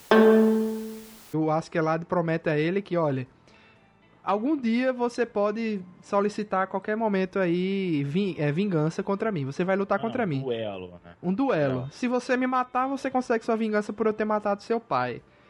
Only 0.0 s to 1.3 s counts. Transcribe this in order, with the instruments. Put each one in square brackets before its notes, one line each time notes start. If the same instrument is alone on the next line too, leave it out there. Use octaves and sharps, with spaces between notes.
[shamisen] A3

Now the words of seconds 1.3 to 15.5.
o Askeladd promete a ele que, olha, algum dia você pode solicitar a qualquer momento aí vin é, vingança contra mim. Você vai lutar Ah, contra um mim. Duelo, né? Um duelo. Não. Se você me matar, você consegue sua vingança por eu ter matado seu pai.